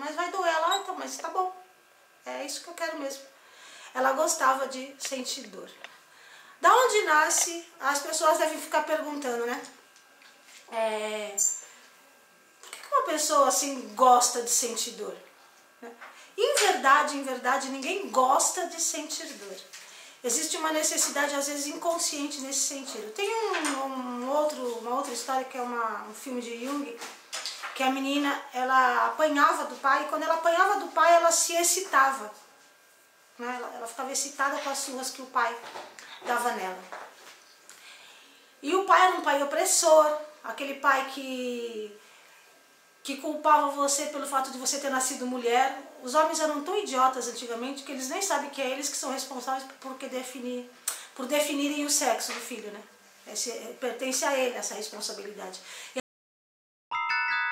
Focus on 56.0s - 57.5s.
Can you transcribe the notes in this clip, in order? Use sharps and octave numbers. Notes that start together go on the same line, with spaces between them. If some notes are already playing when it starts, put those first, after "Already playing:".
A#5 B5 D#6 E6 C7
F#6 A6 C#7 E7
D#6 F#6 G#6 A6 B6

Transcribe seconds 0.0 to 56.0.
mas vai doer ela, ah, então, mas tá bom, é isso que eu quero mesmo. Ela gostava de sentir dor. Da onde nasce, as pessoas devem ficar perguntando, né? É, por que uma pessoa assim gosta de sentir dor? Né? Em verdade, em verdade, ninguém gosta de sentir dor. Existe uma necessidade, às vezes, inconsciente nesse sentido. Tem um, um outro, uma outra história que é uma, um filme de Jung, que a menina ela apanhava do pai, e quando ela apanhava do pai, ela se excitava. Ela, ela ficava excitada com as surras que o pai dava nela. E o pai era um pai opressor, aquele pai que que culpava você pelo fato de você ter nascido mulher. Os homens eram tão idiotas antigamente que eles nem sabem que é eles que são responsáveis por, definir, por definirem o sexo do filho, né? Esse, pertence a ele essa responsabilidade. E